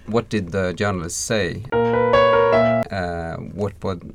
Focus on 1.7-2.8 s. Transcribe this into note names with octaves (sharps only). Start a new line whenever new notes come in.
A#2 A#4
B4
C#5
A#4
A#2 E5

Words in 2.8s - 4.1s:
Uh, what was